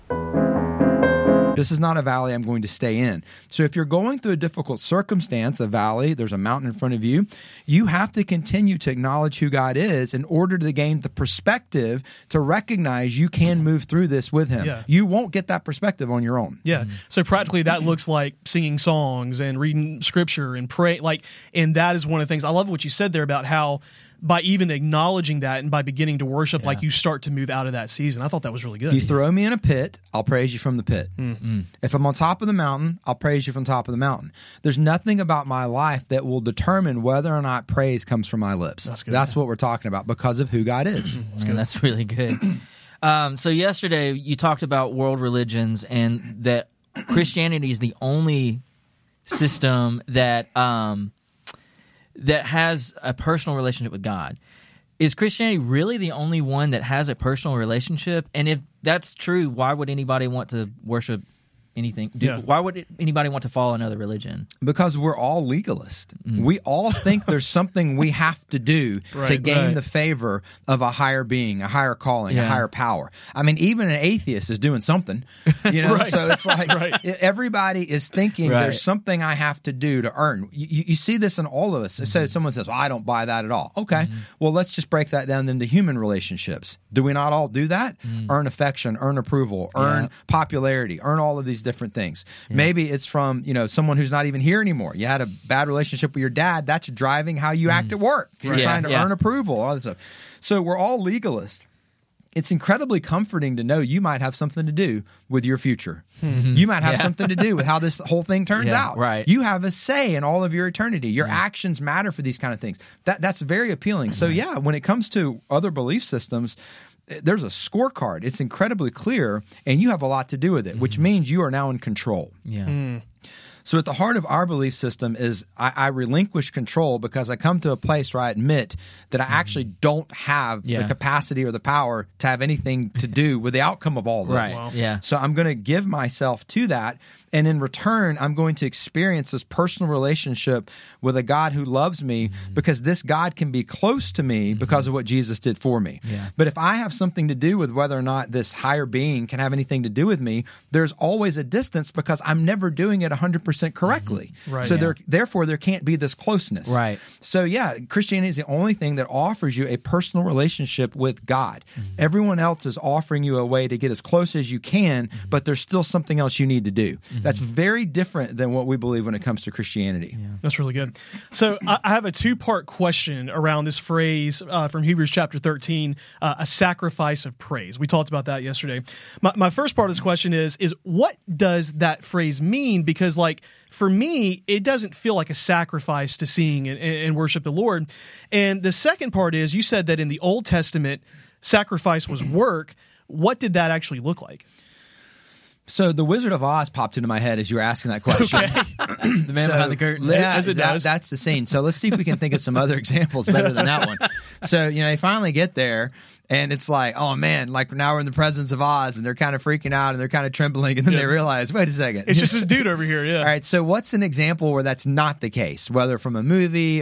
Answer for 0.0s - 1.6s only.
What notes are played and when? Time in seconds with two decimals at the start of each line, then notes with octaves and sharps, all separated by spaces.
0.10 E2 B4
0.33 C#3 E3 G#3 C4
0.56 E2
0.79 C#3 E3 G#3 C4
1.02 E2 C5
1.25 C#3 E3 G#3 C4